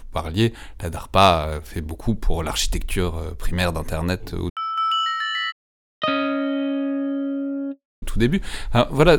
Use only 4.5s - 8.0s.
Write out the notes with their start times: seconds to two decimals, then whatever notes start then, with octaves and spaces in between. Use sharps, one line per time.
4.57 E6
4.78 E6
4.92 F#7
5.06 A#6
5.20 A6
5.35 B6
6.03 C#4 D#5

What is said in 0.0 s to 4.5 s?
parliez, la DARPA fait beaucoup pour l'architecture euh, primaire d'Internet au